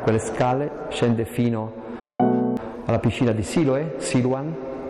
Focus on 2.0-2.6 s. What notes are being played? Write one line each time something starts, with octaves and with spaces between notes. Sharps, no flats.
B2 F#3 A3 F#5